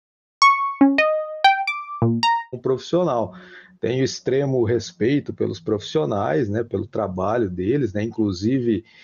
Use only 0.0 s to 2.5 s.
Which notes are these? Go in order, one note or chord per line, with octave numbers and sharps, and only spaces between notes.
C#6
C#4
D#5
G5
D6
A#2
A#5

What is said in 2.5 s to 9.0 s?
um profissional. Tenho extremo respeito pelos profissionais, né, pelo trabalho deles, né, inclusive